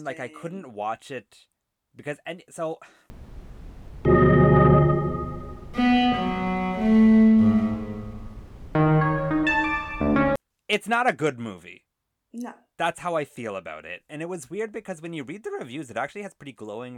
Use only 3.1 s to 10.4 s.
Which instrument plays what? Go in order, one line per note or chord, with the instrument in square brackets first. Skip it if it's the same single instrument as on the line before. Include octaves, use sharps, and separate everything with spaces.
[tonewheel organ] D2 B2 F3 F#3 G#4 D#5
[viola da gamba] B3
F#3
A3
G#2
[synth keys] D#3
C#5
D#4
A5
D6
D2
C#4